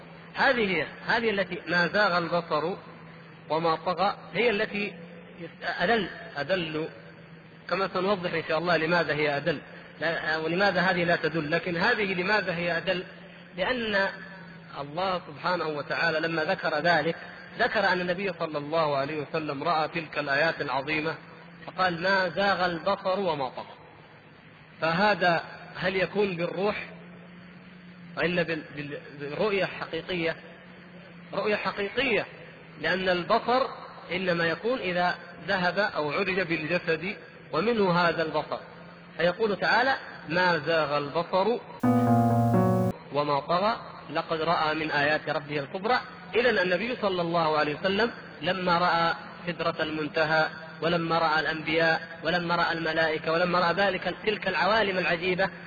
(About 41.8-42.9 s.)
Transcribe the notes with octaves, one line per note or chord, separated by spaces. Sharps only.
A#2 B3
A#2
A#2
F#3